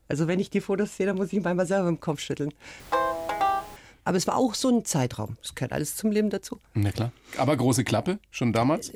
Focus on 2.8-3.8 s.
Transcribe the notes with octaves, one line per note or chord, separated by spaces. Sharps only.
E3 C5
G#3
G4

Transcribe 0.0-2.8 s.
Also wenn ich die Fotos sehe, dann muss ich manchmal selber im Kopf schütteln.